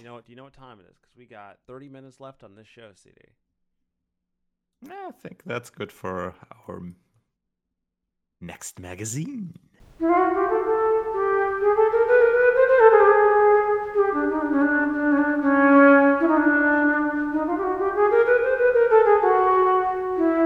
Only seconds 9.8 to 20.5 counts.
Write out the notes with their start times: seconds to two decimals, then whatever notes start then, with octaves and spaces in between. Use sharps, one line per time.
10.00 E4
10.09 F4
10.17 F#4
10.34 G4
10.49 A4
10.66 A4
11.13 G4
11.61 G#4
11.76 A4
11.92 A#4
12.08 B4
12.22 A#4
12.34 B4
12.56 C5
12.68 C5
12.79 A4
12.92 G#4
13.00 G4
13.07 G#4
13.94 G#4
13.99 G4
14.14 D4
14.30 D#4
14.41 D4
14.51 C#4
14.62 D4
14.94 D4
15.12 C#4
15.18 D4
15.41 C#4
16.20 E4
16.28 D#4
16.37 D4
17.32 D#4
17.47 F4
17.57 G4
17.63 F#4
17.79 G4
17.95 G#4
18.11 A#4
18.26 B4
18.43 C5
18.58 B4
18.74 A#4
18.90 A4
19.05 G#4
19.22 F#4
20.17 E4